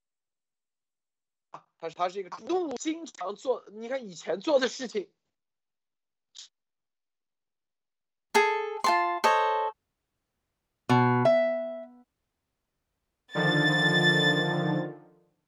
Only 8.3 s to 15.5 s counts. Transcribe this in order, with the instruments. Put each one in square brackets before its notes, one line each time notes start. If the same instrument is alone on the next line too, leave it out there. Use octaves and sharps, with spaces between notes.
[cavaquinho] G#4 A4 A5
F4 A5 C6
A4 C5 C#5 D#5
[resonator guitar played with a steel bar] B2
E5
[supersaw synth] D3 D#3 F3 [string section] A6